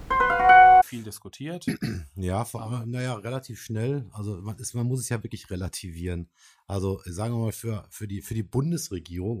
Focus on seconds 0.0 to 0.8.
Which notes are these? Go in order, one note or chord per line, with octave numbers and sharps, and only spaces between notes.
C5
B4
F5
F#4
F#5